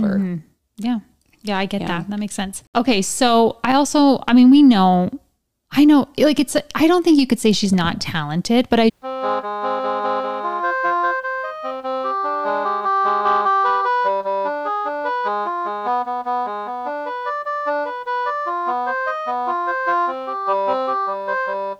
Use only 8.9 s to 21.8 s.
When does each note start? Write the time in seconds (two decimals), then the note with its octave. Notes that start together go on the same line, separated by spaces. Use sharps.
9.03 C4
9.23 G#3
9.43 G#3
9.63 C4
9.83 G#3
10.03 C4
10.23 G#3
10.43 F4
10.63 C5
10.84 F4
11.03 C5
11.23 C5
11.44 D#5
11.64 C4
11.84 C4
12.04 G4
12.24 D4
12.45 G#3
12.64 G4
12.84 G4
13.04 G#3
13.24 G4
13.45 G4
13.64 B4
13.84 B4
14.05 G3
14.24 G3
14.45 D4
14.65 G#4
14.85 D4
15.05 B4
15.25 G#3
15.45 F4
15.65 G#3
15.85 B3
16.06 B3
16.25 B3
16.46 G#3
16.66 B3
16.86 D4
17.06 B4
17.26 D5
17.46 D5
17.66 D4
17.85 B4
18.06 B4
18.26 D5
18.46 F4
18.66 B3
18.86 C5
19.07 D#5
19.27 B3
19.47 F4
19.67 C5
19.87 F4
20.07 C4
20.27 G4
20.47 G3
20.67 C4
20.87 G4
21.07 G3
21.27 C5
21.47 G3